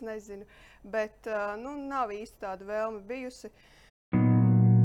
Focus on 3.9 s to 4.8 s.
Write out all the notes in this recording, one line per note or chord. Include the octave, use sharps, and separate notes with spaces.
A#2 F#3 B3 D#4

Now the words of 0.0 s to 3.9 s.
nezinu. Bet nu, nav īsti tāda vēlme bijusi.